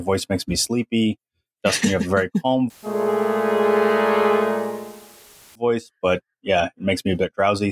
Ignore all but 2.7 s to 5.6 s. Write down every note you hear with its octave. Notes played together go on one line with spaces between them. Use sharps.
A#2 G#3 A3 G#4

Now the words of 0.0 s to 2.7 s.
voice makes me sleepy. Dustin, you have a very calm